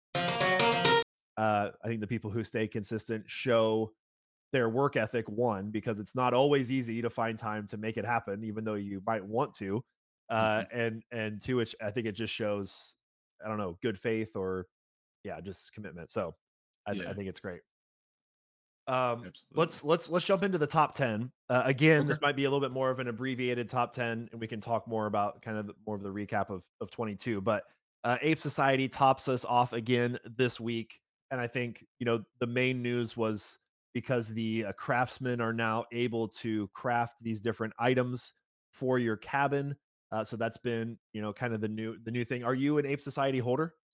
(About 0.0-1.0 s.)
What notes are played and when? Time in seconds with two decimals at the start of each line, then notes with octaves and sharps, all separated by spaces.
0.15 F3
0.28 A#3
0.41 F#3
0.59 A#3
0.72 F3
0.85 A#4